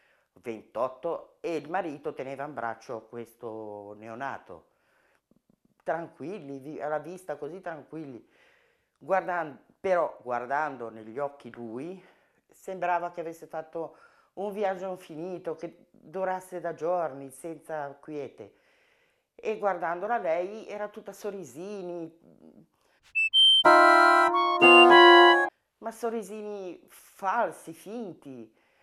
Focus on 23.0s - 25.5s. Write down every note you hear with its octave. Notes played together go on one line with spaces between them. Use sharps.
E7
G7
D#4 F4 E5 G5 B5 C6 F6
C#6
B3 F4 C5 F#5 G#5 F7
C#5 G5 G#5 B5